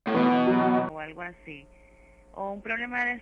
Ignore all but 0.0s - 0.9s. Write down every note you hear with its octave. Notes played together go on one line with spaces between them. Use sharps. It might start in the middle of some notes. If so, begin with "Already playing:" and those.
A2
B2 E3
F#3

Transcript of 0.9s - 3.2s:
o algo así, o un problema de